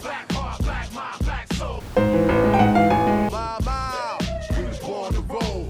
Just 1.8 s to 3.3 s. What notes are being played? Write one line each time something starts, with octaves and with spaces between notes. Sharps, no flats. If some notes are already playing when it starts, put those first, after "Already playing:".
G#2 C5
E3
A1
G#3
G5
G#2 F#5
E3 F5
A1 G#5
G#3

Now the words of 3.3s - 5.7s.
My, my. We was born to roll.